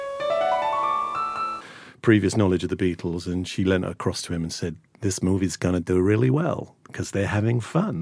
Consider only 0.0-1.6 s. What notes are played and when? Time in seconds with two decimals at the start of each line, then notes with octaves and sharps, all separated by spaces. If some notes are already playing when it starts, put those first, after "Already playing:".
Already playing: C#5
0.20 D5
0.30 E5
0.41 F#5
0.51 B5
0.62 A5
0.73 C#6
0.83 D6
1.15 E6
1.36 E6